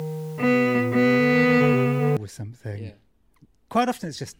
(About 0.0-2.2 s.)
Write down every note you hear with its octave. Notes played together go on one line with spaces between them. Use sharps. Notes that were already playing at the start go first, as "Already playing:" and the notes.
Already playing: D#3
C#3 B3
C3
B2
A#2
B2 B3
C3
D3
D#3
D#3
D3
C3
C#3
D3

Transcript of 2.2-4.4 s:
with something, Yeah. quite often it's just